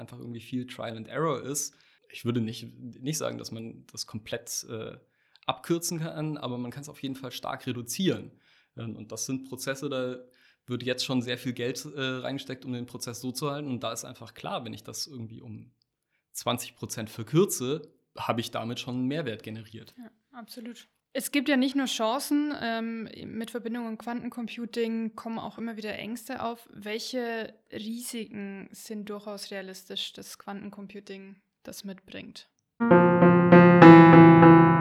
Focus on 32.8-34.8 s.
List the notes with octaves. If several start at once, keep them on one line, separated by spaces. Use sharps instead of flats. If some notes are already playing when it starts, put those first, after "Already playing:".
Already playing: A#3
F3
F3
F3
E3
E3
E3